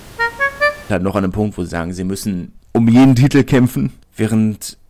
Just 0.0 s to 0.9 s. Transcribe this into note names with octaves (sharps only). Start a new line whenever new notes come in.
A#4
C#5
D5